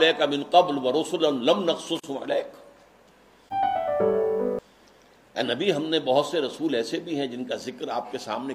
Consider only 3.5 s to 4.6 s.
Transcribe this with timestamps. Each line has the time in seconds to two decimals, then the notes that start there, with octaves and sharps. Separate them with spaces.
3.50 G5
3.63 F#5
3.75 E5
3.87 D5
4.00 G3 A4 C#5
4.39 B3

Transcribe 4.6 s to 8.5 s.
نبی، ہم نے بہت سے رسول ایسے بھی ہیں جن کا ذکر آپ کے سامنے